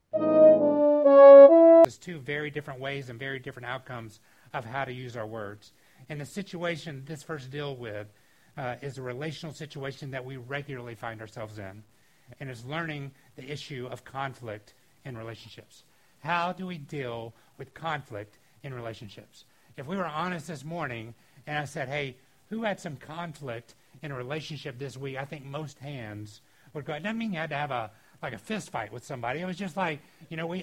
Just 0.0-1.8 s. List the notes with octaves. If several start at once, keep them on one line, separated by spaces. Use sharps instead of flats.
A2 E3 G#3 B3 D#4 D#5
D4 D5
C#4 C#5
E4 E5